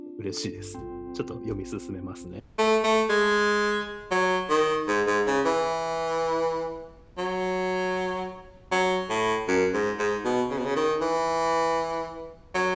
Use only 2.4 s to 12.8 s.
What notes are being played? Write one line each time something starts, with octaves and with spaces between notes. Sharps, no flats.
A3
A3
G#3
F#3
D#3
G#2
G#2
C#3
E3
F#3
F#3
A2
F#2
G#2
G#2
B2
C#3
B2
C#3
D#3
E3
F#3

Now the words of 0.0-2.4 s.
嬉しいです。ちょっと読み進めますね。